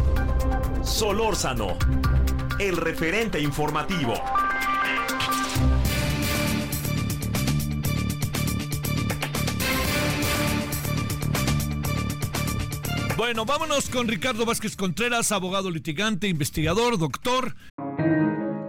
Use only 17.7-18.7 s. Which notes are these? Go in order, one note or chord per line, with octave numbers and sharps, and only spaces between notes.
C#3
D#3 E3 D#4
G#3
C#4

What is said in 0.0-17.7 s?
Solórzano, el referente informativo. Bueno, vámonos con Ricardo Vázquez Contreras, abogado litigante, investigador, doctor.